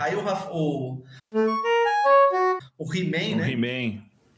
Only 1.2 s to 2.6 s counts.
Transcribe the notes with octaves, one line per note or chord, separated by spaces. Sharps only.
A3
C#6
A#4
G#5
C#5
F#4